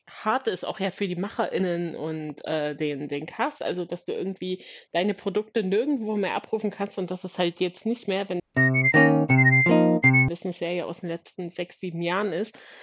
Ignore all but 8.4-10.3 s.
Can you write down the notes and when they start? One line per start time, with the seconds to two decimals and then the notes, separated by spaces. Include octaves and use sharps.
8.57 C3 A#6
8.74 C#7
8.84 C7
8.93 D#3 A#3 C#4 A#6
9.30 C3 C#7
9.37 C7
9.45 A#6
9.51 C7
9.66 F3 A#3 D#4
10.03 C3 C7
10.13 C#7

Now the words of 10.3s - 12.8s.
das eine Serie aus den letzten sechs, sieben Jahren ist,